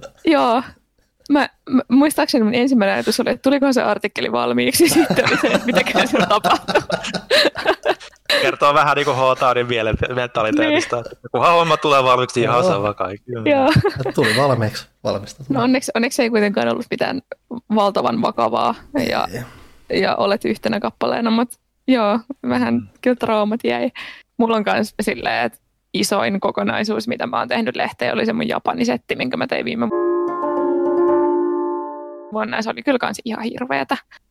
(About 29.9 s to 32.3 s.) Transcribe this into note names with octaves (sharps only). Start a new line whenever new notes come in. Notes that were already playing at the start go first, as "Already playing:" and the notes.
Already playing: D4 F4 G#4
F4
D4
C#4
D4
F4
D4